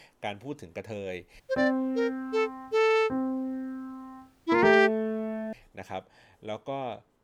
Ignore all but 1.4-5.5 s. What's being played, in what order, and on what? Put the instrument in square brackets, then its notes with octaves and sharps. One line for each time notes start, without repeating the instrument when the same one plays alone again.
[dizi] C5
[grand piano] C4 [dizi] D5
[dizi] A#4
A4
A4
[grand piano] C4
[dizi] E4
[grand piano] A#3 [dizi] F4
[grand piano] A3 [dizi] G4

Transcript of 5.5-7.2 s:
นะครับแล้วก็